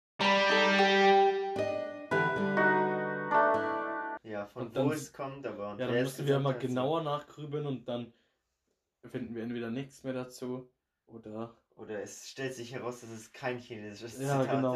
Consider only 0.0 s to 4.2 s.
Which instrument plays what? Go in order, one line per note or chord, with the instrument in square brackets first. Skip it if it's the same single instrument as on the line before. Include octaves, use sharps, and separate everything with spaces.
[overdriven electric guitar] G3 [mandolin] A#5 B5
[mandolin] D#4 A4
G4
[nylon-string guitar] D4 D#5
[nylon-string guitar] D3 E3 G4 [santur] B4
[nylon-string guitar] D3 G3
[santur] D#4 F#4
A3 D4
[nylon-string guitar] E4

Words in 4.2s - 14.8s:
Ja, von Und dann- wo es kommt, aber. Ja, dann müssen wir mal genauer nachgrübeln und dann finden wir entweder nichts mehr dazu oder. Oder es stellt sich heraus, dass es kein chinesisches Ja, Zitat genau.